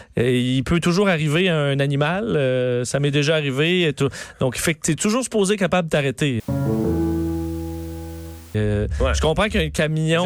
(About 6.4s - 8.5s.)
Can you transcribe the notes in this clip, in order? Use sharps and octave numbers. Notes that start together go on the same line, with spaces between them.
C#3 C#4
A2 A3
E2 E3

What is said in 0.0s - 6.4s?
euh, il peut toujours arriver à un animal, euh, ça m'est déjà arrivé. et tout. Donc, fait que tu es toujours supposé capable de t'arrêter.